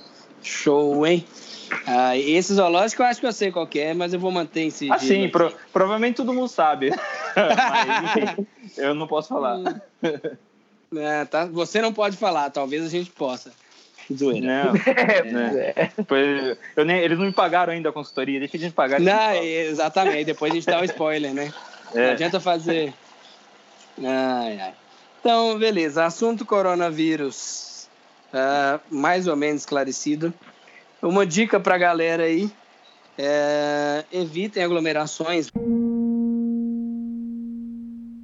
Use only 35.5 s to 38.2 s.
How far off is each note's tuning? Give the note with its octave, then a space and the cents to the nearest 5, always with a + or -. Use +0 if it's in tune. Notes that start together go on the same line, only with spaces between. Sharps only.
A#3 +5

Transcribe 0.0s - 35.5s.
Show, hein? Ah, esse zoológico eu acho que eu sei qual é, mas eu vou manter em sigilo. Ah, sim, pro, provavelmente todo mundo sabe. mas, enfim, eu não posso falar. É, tá, você não pode falar, talvez a gente possa. Zoeira. Não, é, né? eu nem, eles não me pagaram ainda a consultoria, deixa a gente pagar. Não, exatamente, depois a gente dá o um spoiler, né? É. Não adianta fazer. Ai, ai. Então, beleza. Assunto coronavírus, uh, mais ou menos esclarecido. Uma dica para a galera aí: é, evitem aglomerações,